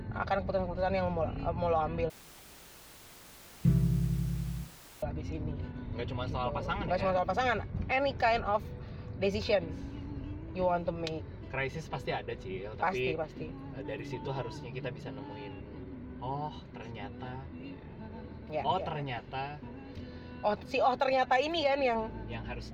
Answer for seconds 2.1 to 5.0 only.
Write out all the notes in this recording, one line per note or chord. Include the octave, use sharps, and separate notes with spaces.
A#1 C3 E3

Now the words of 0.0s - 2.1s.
akan keputusan-keputusan yang mau, mau lo ambil